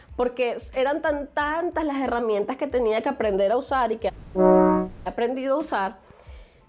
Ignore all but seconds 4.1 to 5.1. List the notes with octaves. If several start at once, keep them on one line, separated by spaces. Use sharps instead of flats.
F#3 D#4